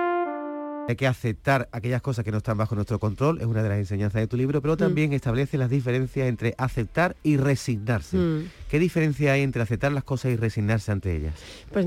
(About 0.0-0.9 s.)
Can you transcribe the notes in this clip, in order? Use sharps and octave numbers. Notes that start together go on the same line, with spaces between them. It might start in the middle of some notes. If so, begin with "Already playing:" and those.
Already playing: F4
D4